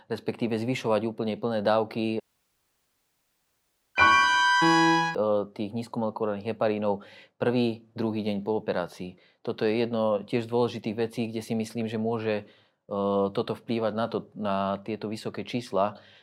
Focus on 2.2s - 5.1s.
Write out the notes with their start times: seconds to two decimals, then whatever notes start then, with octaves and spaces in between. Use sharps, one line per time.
3.98 B5 C#6 F#6 G6 D7
4.62 E3 G#5